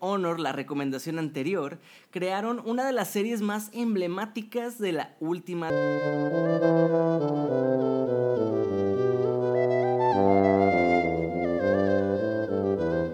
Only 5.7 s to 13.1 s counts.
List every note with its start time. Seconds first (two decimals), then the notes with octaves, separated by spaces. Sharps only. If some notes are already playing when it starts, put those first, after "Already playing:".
Already playing: D3 C5
6.02 D3
6.31 E3 C5
6.46 D5
6.60 E3 C5
6.75 C5
6.89 E3 B4
7.19 D3 A4
7.34 A4
7.48 C3 B4
7.63 C5
7.78 B4
7.82 A4
8.07 B2 B4
8.37 A2 A4
8.51 G4
8.66 G2
8.95 B2
9.25 A4
9.40 B4
9.54 E5
9.69 E5
9.83 G5
9.98 A5
10.12 G2 G5
10.28 F5
10.42 E5
10.58 F5
10.71 F2
11.01 E2
11.30 F2 F5
11.45 D5
11.60 G2 C5
11.74 D5
11.88 C5
12.01 B4
12.14 A2 C5
12.48 G2 A4
12.63 G4
12.77 E2 B4
12.92 C5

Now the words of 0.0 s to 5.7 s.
Honor, la recomendación anterior, crearon una de las series más emblemáticas de la última